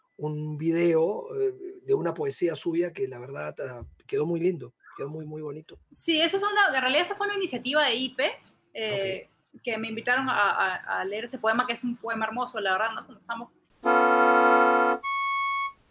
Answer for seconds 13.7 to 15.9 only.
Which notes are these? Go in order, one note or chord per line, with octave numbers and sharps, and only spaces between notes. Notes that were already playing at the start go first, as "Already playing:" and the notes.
B3 C#4 F4 A4
C#6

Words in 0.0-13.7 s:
un video eh, de una poesía suya que la verdad ah, quedó muy lindo, quedó muy, muy bonito. Sí, eso es una, en realidad esa fue una iniciativa de IPE. Eh, que me invitaron a, leer ese poema, que es un poema hermoso, la verdad, ¿no? Como estamos